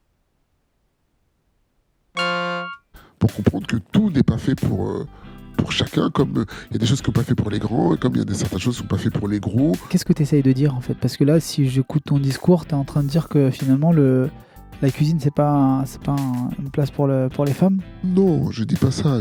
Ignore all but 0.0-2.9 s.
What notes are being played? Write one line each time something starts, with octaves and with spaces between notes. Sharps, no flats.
F3 C#6 F6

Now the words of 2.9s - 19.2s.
pour comprendre que tout n'est pas fait pour, euh, pour chacun, comme euh, il y a des choses qui sont pas fait pour les grands, et comme il y a des certaines choses qui sont pas fait pour les gros. Qu'est-ce que tu essayes de dire en fait? Parce que là, si j'écoute ton discours, tu es en train de dire que finalement, le, la cuisine, c'est pas, c'est pas un- une place pour, le, pour les femmes? Non, je dis pas ça.